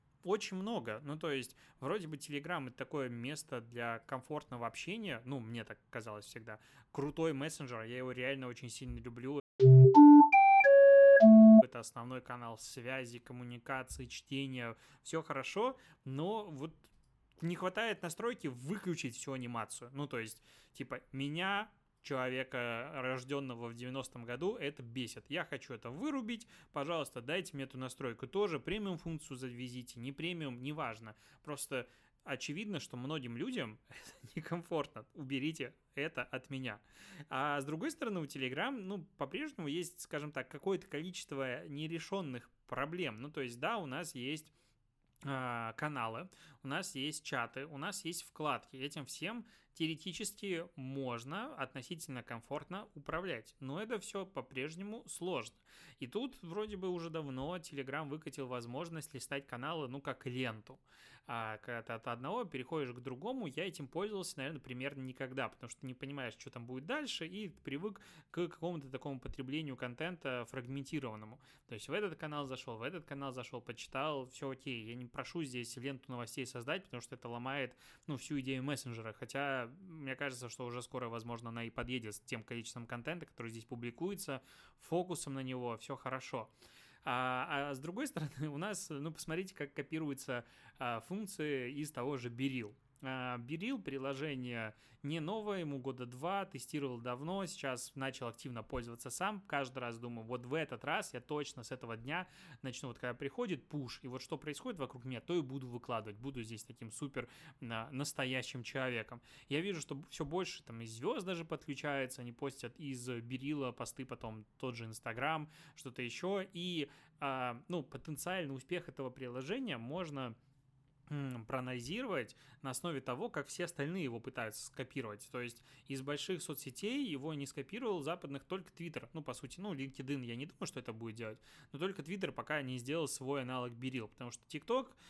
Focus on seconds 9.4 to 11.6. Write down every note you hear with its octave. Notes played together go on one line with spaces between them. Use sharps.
C3
D4
G5
C#5
A3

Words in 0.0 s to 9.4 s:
очень много. Ну, то есть, вроде бы Telegram это такое место для комфортного общения. Ну, мне так казалось всегда. Крутой мессенджер, я его реально очень сильно люблю.